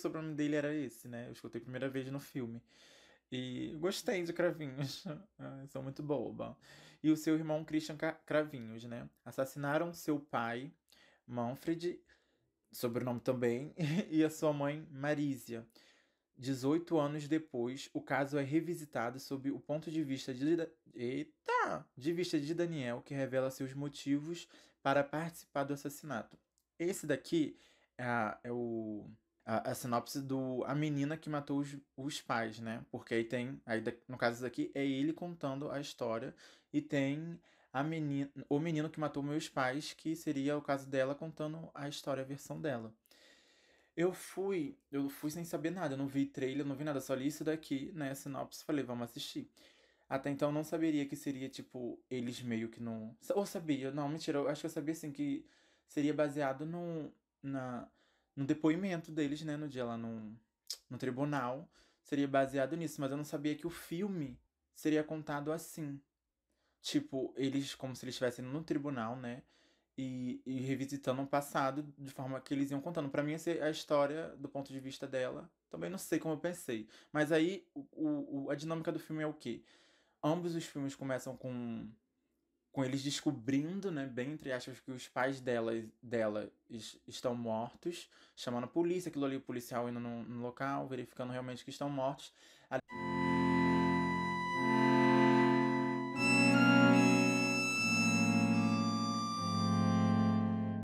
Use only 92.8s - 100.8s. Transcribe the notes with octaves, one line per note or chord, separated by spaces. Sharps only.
F2 C3 F3 A3 B5
C3 F3 A3
B2 F#3 A#3 C#4 E6
F6
E6
A2 F3 A#3 C#4
D6
G#2 F3 A3 C4